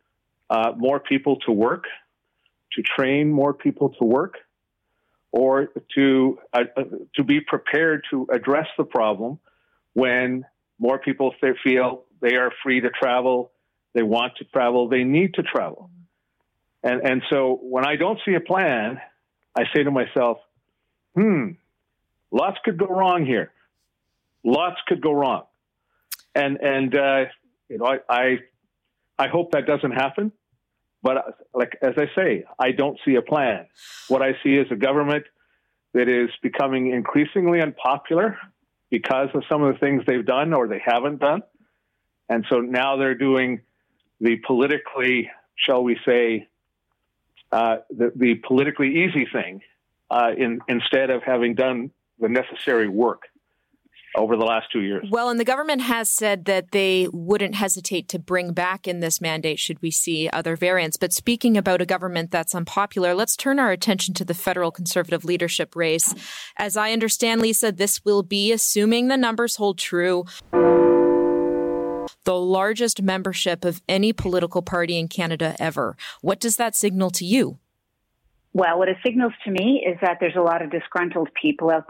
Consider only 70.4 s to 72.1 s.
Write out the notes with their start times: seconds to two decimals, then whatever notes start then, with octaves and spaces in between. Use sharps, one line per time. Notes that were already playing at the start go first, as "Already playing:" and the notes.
70.53 F3 B3 D4 F4 B4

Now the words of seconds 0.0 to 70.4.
uh, more people to work, to train more people to work, or to uh, uh to be prepared to address the problem when more people feel they are free to travel, they want to travel, they need to travel. And and so when I don't see a plan, I say to myself, "Hmm, lots could go wrong here. Lots could go wrong." and and uh, you know I, I I hope that doesn't happen. But uh, like as I say, I don't see a plan. What I see is a government that is becoming increasingly unpopular because of some of the things they've done or they haven't done, and so now they're doing the politically, shall we say, uh, the, the politically easy thing uh, in, instead of having done the necessary work over the last two years. Well, and the government has said that they wouldn't hesitate to bring back in this mandate should we see other variants. But speaking about a government that's unpopular, let's turn our attention to the federal conservative leadership race. As I understand, Lisa, this will be, assuming the numbers hold true,